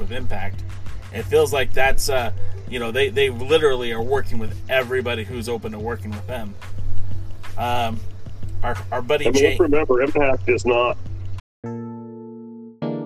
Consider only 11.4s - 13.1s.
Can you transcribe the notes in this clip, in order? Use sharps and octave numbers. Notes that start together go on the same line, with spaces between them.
A#2 A4
D3 E3 G#3 A#3 D4